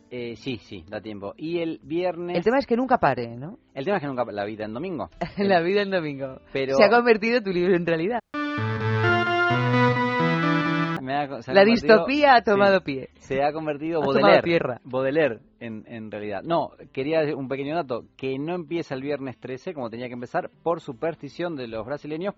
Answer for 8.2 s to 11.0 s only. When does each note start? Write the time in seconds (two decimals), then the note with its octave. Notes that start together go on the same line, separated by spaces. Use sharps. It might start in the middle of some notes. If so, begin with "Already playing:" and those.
8.34 D4
8.57 A2
8.81 A2
9.04 F4
9.27 F4
9.50 B2
9.73 B3
9.96 B3
10.20 E3
10.43 D4
10.66 E3